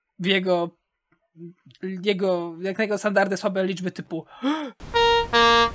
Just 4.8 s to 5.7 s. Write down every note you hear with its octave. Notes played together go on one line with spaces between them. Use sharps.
A#4
A#3